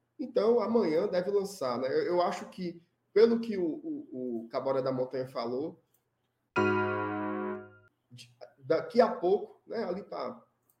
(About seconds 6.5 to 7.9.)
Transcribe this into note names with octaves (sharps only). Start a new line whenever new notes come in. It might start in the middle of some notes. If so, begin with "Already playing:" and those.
G#2 F#4 B5 F6 D#7